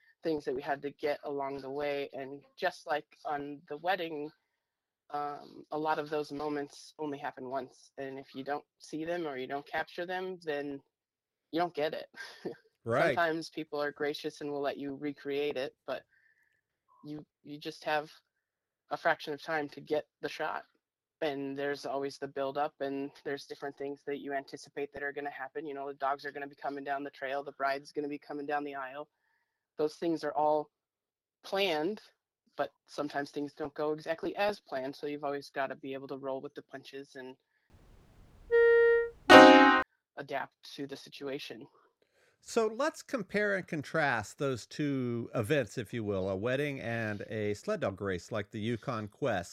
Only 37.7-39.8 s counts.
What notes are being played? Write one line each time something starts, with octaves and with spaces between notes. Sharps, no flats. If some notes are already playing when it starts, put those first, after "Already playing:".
A#4
C4 C#4 D#4 F#4